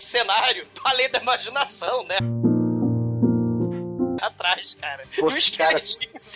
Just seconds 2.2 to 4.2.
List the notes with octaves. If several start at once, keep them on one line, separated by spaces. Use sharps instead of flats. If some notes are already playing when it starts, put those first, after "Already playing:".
Already playing: A#2
F3 A#3 D#4
A#2
F3 A#3 D#4
F3
C4 F4